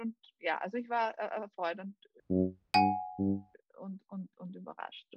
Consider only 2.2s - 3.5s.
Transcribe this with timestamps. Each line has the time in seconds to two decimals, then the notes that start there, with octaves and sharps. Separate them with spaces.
2.30 F#2
2.74 G2 F#5 G#5
3.19 G2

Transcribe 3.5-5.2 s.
und, und, und überrascht.